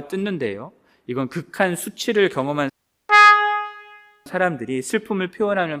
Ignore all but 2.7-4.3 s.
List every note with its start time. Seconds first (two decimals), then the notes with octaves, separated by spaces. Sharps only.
3.11 G#4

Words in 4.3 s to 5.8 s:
사람들이 슬픔을 표현하는